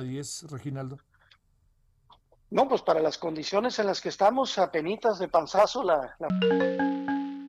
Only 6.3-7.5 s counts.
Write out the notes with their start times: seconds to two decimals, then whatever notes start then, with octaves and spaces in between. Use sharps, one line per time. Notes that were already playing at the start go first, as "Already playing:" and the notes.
Already playing: F#3
6.42 A#4
6.51 C#4
6.60 C5
6.79 C#4
7.08 C#4